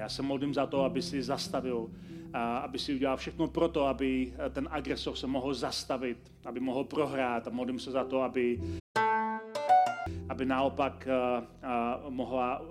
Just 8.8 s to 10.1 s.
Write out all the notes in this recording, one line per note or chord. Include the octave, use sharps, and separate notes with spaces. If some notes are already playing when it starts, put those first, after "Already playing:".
A3
D4
F#5
F5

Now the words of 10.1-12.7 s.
aby naopak a, a mohla,